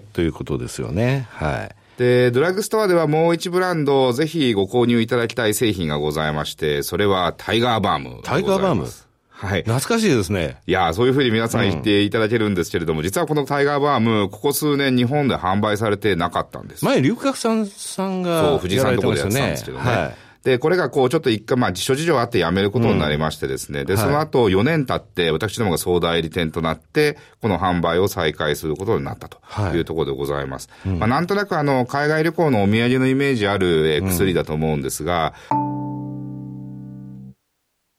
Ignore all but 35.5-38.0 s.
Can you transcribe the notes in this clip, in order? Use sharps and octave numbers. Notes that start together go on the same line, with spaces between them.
C2 D4 A5